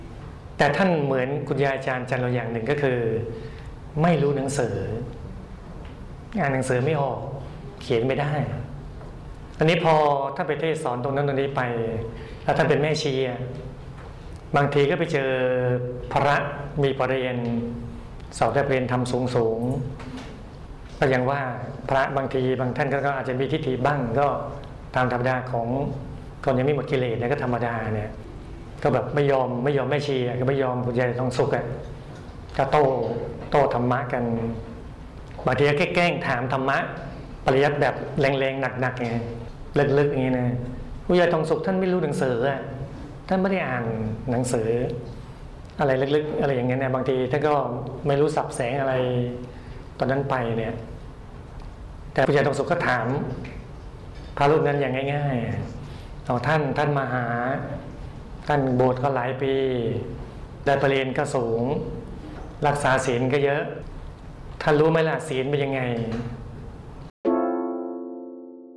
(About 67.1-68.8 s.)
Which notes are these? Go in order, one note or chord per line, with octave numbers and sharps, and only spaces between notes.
C4 E4 F4 A4 C#5